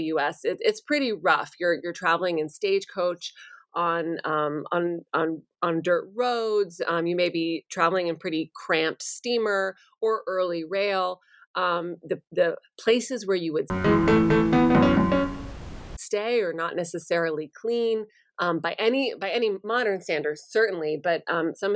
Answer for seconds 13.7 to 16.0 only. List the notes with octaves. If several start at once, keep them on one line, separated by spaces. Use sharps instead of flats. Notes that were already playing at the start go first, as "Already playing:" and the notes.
Already playing: F#2
E3 G#3
E3 A3
E3 A3
E3 B3
F#2 B3
C#4
F#2
C#4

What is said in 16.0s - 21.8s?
stay are not necessarily clean um, by any by any modern standards, certainly. But um, some